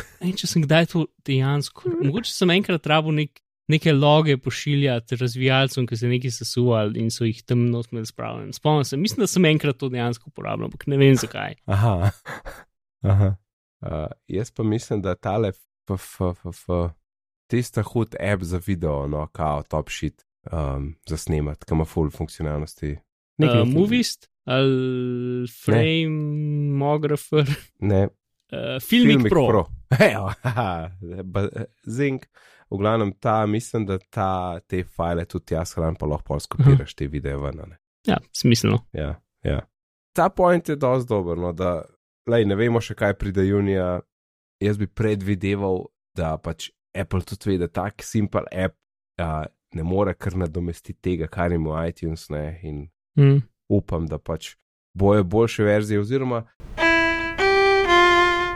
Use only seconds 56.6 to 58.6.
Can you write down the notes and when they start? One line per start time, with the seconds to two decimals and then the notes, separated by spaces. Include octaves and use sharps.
56.78 E4
57.38 G4
57.88 F4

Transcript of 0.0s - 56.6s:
In če sem kdaj to dejansko, mogoče sem enkrat rabo nek, neke loge pošiljati razvijalcem, ki so nekaj sesuvali in so jih tam notmel spravljeni. Spomnim se, mislim, da sem enkrat to dejansko uporabljal, ampak ne vem zakaj. Aha. Aha. Uh, jaz pa mislim, da tale FFF, tista hud app za video, no, kao top shit um, za snemati, kam ima full funkcionalnosti. Uh, Movist ali Frameographer, Ne, uh, Filmic, Filmic Pro. Pro. Ejo, haha, Zink, v glavnem ta, mislim, da ta, te file tudi jaz hran, pa lahko skopiraš te videe ven. ne. Ja, smiselno. Ja, ja. Ta point je dosti dober, no, da lej, ne vemo še kaj pride junija. Jaz bi predvideval, da pač Apple tudi ve, da tak simpel app a, ne more kar nadomestiti tega, kar ima iTunes, ne, in Mm. upam, da pač bojo boljše verzije, oziroma